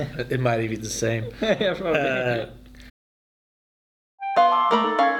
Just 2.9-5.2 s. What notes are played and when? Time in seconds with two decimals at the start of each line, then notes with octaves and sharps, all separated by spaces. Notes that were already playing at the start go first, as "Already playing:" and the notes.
4.21 G5
4.36 B3 F5 C6
4.51 A5 D6 E6
4.71 A3 A#3 A#4 B5
4.84 D#4 A4
4.99 C#4 F5 C#6 G#6